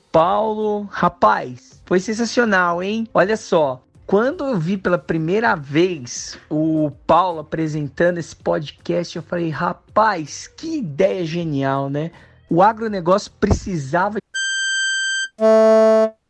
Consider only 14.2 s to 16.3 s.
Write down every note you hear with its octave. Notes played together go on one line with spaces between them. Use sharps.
G6
A3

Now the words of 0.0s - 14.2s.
Paulo. Rapaz, foi sensacional, hein? Olha só, quando eu vi pela primeira vez o Paulo apresentando esse podcast, eu falei, rapaz, que ideia genial, né? O agronegócio precisava